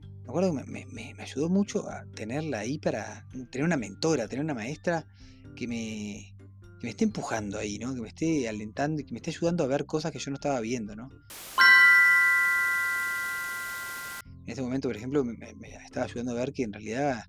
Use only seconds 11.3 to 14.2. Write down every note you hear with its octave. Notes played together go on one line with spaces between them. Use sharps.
C6 F6 G6 B6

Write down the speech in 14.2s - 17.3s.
En ese momento, por ejemplo, me, estaba ayudando a ver que en realidad